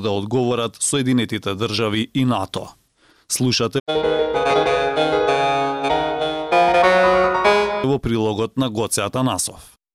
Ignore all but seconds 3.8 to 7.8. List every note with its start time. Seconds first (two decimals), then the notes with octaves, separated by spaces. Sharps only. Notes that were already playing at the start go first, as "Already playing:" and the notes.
3.88 D#3
3.95 A#4
4.03 D#3 G#4 B4
4.19 A#4
4.34 C#3 G#4 B4
4.45 C#3
4.50 G#4 B4
4.56 D#3
4.65 C#3 G#4 B4
4.96 D#3
5.12 G#4 B4
5.28 C#3
5.83 C#3
5.89 D#3 F#5 A#5
6.21 D#3
6.51 F3 G#5 B5
6.67 F#5 A#5
6.74 F3
6.83 F#3 A#5 C#6
7.03 B5 D#6
7.13 C#6 F6
7.24 B5 D#6
7.34 A#5 C#6
7.44 G#3 G#5 B5